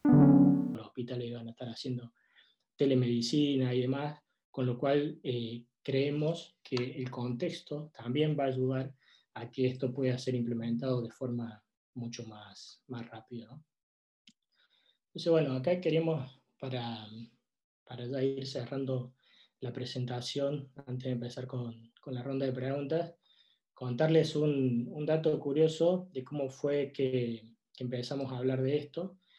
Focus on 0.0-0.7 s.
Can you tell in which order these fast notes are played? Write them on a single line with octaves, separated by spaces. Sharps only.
D4 B3 D3 F#3 C#4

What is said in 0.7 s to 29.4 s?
los hospitales iban a estar haciendo telemedicina y demás, con lo cual eh, creemos que el contexto también va a ayudar a que esto pueda ser implementado de forma mucho más, más rápida. Entonces, bueno, acá queremos, para, para ya ir cerrando la presentación, antes de empezar con, con la ronda de preguntas, contarles un, un dato curioso de cómo fue que que empezamos a hablar de esto.